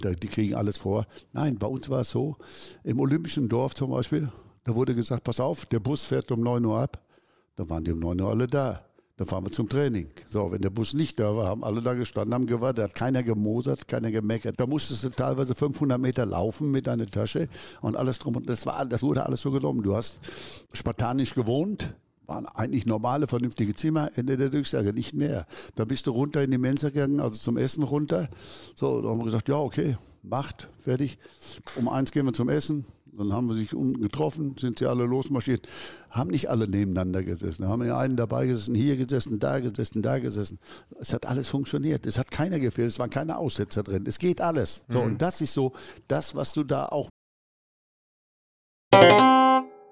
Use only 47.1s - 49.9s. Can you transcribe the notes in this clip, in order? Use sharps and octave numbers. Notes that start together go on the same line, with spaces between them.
G3
F3
G#3
C4